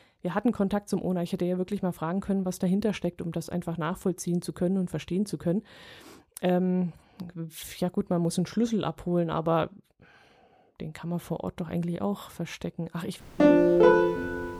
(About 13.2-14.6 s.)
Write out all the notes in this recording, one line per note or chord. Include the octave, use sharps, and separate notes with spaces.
F3 D4
A4 B4
F2